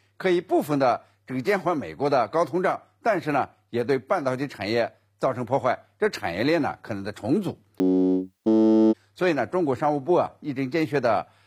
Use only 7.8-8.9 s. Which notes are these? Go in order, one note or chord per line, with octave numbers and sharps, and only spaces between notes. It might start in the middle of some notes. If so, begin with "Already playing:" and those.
Already playing: F#2
A2